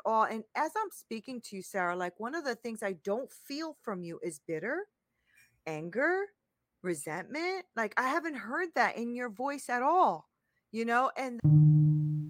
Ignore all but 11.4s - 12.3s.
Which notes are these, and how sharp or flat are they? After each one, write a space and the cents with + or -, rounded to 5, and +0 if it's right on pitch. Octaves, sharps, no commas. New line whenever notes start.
D#3 -45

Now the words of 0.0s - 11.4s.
all. And as I'm speaking to you, Sarah, like one of the things I don't feel from you is bitter, anger, resentment. Like I haven't heard that in your voice at all, you know, and